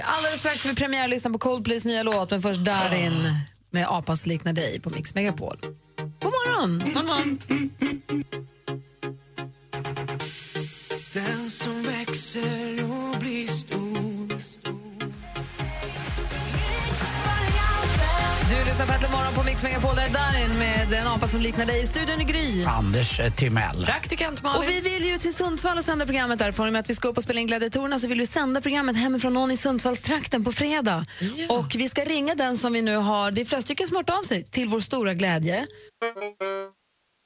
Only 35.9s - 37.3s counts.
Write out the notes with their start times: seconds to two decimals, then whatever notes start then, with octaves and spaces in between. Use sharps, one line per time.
36.02 A#3
36.16 G3
36.21 G#3
36.40 G3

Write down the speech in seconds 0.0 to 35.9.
Alldeles strax ska vi premiärlyssna på Coldplays nya låt, men först Darin med Apas liknar dig på Mix Megapol. God morgon! Den som växer Du lyssnar på Äntligen morgon på Mix Megapol. Där är Darin med en apa som liknar dig. I studion är Gry. Anders eh, Timell. Praktikant Malin. Och vi vill ju till Sundsvall och sända programmet därifrån. I och med att vi ska upp och spela in Gladiatorerna så vill vi sända programmet hemifrån någon i Sundsvallstrakten på fredag. Och vi ska ringa den som vi nu har, det är flera stycken som har av sig, till vår stora glädje.